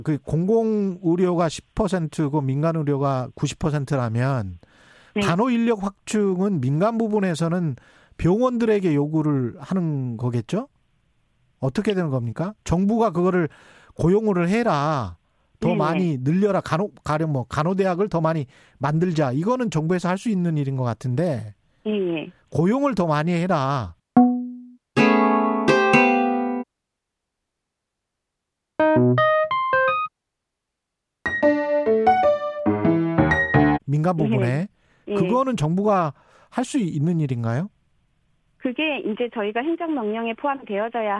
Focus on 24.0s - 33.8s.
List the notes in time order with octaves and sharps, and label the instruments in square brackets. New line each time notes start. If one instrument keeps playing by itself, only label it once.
[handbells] B3
[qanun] A3 B3 C#4 G#4
G4 C5
B3 F5
[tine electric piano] D#4
B2
D#5
C6
C5
D#6
[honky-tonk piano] A#6
D4
A3
F#5
D5
G#2
E3
D#2
A#6
D2